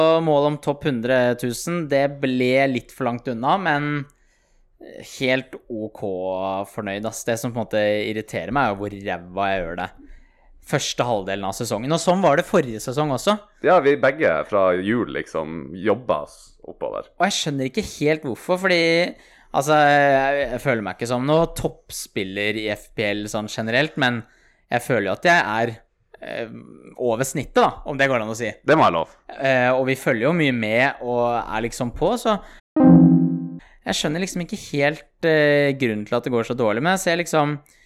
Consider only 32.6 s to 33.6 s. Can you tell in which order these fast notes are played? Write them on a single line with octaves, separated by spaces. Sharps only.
D#4 C4 F3 E3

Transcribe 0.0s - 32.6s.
målet om topp 100 000, det ble litt for langt unna, men helt OK fornøyd. Ass. Det som på en måte irriterer meg, er hvor ræva jeg gjør det første halvdelen av sesongen. Og sånn var det forrige sesong også. Ja, vi begge fra jul liksom jobba oppover. Og jeg skjønner ikke helt hvorfor, fordi altså, jeg, jeg føler meg ikke som noen toppspiller i FPL sånn generelt, men jeg føler jo at jeg er over snittet, da, om det går an å si. Det må jeg lov. Eh, og vi følger jo mye med og er liksom på, så